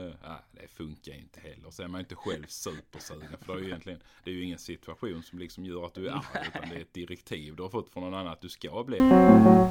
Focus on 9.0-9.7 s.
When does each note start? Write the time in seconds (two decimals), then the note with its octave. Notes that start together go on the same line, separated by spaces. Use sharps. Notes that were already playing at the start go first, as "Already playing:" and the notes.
Already playing: C4
9.11 F#3
9.28 A2
9.45 F#3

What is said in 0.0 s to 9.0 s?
Ja, det funkar inte heller. Så är man inte själv supersugen. För det är ju egentligen, det är ju ingen situation som liksom gör att du är arg. Utan det är ett direktiv du har fått från någon annan att du ska bli